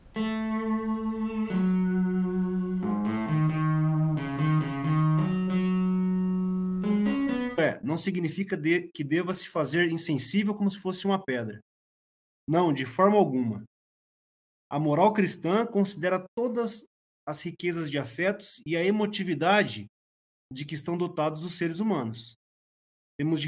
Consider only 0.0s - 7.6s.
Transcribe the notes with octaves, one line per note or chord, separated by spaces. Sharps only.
A3
F#3
G#2
A2
D#3
D#3
C#3
D#3
C#3
D#3
F#3
F#3
G#3
C#4
B3